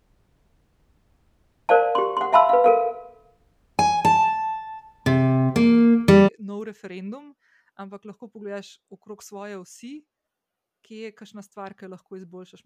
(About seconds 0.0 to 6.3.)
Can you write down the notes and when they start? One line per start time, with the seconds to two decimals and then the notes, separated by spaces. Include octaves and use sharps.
1.69 A#4 C5 D5 F5 A5
1.95 G4 C6
2.17 F#5 C6
2.33 E5 F5 A5 B5 C6 E6
2.49 B4 F5
2.64 A4 A#4 F5
3.79 G#5
4.05 A5
5.06 C3
5.56 A#3
6.08 G3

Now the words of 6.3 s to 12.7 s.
nov referendum, ampak lahko pogledaš okrog svoje vsi, kje je kakšna stvar, ki jo lahko izboljšaš.